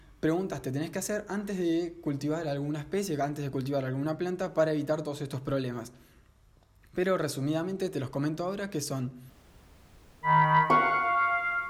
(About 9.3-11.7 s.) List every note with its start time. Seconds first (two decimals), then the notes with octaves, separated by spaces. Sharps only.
10.23 D#3 B5
10.70 F5 F#5 C#6
11.02 F5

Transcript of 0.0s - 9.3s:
preguntas te tenés que hacer antes de cultivar alguna especie, antes de cultivar alguna planta para evitar todos estos problemas. Pero resumidamente te los comento ahora que son